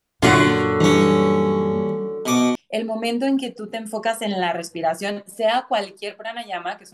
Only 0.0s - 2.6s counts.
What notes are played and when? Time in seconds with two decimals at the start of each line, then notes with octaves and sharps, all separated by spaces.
0.22 F#2 A#2 D3 F#3 F4 F#4
0.80 G2 E3 C#4
2.26 B2 D6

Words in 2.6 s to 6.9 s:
El momento en que tú te enfocas en la respiración, sea cualquier pranayama, que es